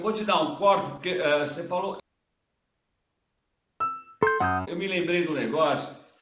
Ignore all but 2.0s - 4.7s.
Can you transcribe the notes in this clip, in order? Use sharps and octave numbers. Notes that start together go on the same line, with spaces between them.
E6
A4 C6 G6
F#2 F#5 D#6 G6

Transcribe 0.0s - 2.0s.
vou te dar um corte, porque eh, você falou,